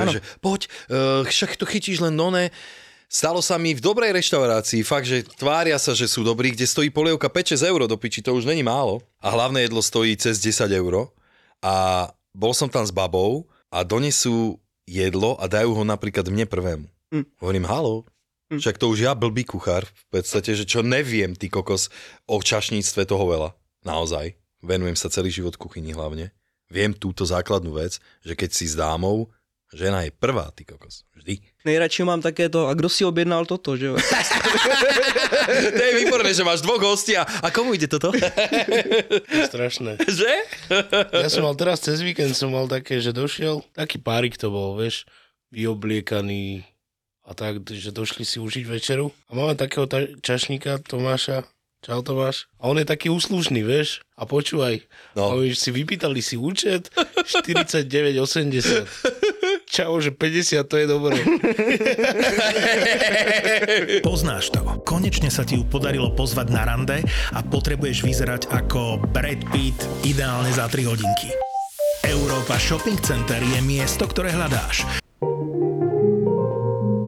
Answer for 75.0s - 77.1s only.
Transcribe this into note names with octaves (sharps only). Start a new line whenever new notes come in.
D3 G4 A#4
D#4
F4
D3 G4
A#2 F4
G#4
G4
G#3
G4
F3 A#4
A#2 C5
G4 A#4
A#2
G#3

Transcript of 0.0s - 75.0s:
vieš, že poď, uh, však to chytíš len done, Stalo sa mi v dobrej reštaurácii, fakt, že tvária sa, že sú dobrí, kde stojí polievka 5-6 eur do piči, to už není málo. A hlavné jedlo stojí cez 10 eur. A bol som tam s babou a donesú jedlo a dajú ho napríklad mne prvému. Mm. Hovorím, halo, však to už ja blbý kuchár, v podstate, že čo neviem, ty kokos, o čašníctve toho veľa. Naozaj. Venujem sa celý život kuchyni hlavne. Viem túto základnú vec, že keď si s dámou, žena je prvá, ty kokos. Vždy. Nejradši mám také to, a kdo si objednal toto, že jo? to je výborné, že máš dvoch hostí a, a komu ide toto? To je strašné. že? Ja som mal teraz cez víkend, som mal také, že došiel, taký párik to bol, vieš, vyobliekaný a tak, že došli si užiť večeru. A máme takého ta- čašníka Tomáša, Čau Tomáš. A on je taký úslušný, vieš? A počúvaj, No. no. oni si vypýtali si účet 49,80. Čau, že 50 to je dobré. Poznáš to. Konečne sa ti ju podarilo pozvať na rande a potrebuješ vyzerať ako Brad Pitt ideálne za 3 hodinky. Európa Shopping Center je miesto, ktoré hľadáš.